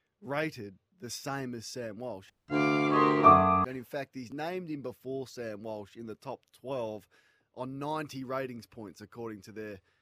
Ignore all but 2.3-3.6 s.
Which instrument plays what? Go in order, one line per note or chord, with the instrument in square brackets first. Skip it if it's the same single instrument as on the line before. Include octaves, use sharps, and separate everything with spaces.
[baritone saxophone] D2 [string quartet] F5 D6
[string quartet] G4 A#4 [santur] C#5 D#5 C6
[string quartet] F#2 [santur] A3 F#5 D#6 [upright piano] D6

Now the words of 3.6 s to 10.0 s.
And in fact, he's named him before Sam Walsh in the top 12 on 90 ratings points, according to their